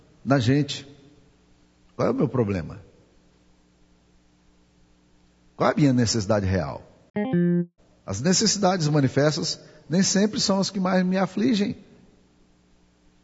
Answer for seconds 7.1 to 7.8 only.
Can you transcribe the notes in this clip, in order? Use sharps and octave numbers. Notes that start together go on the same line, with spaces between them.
G#3
C4
F3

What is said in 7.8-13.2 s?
As necessidades manifestas nem sempre são as que mais me afligem.